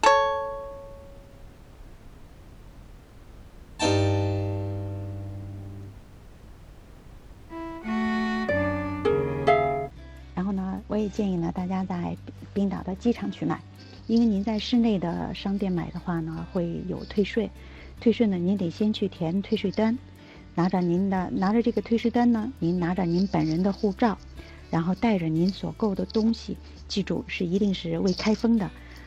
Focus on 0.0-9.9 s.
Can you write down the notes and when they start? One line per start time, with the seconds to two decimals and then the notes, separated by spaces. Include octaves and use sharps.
0.03 A4 C#5
3.80 G2 D#4 G5 A5
7.51 E4
7.85 A3 F#4
8.48 F#2 D4 D5
9.05 D#2 C#3 G#4 A#4
9.47 G#4 E5 F5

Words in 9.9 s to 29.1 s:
然后呢，我也建议呢，大家在冰岛的机场去买，因为您在室内的商店买的话呢，会有退税。退税呢，您得先去填退税单，拿着您的拿着这个退税单呢，您拿着您本人的护照，然后带着您所购的东西，记住是一定是未开封的、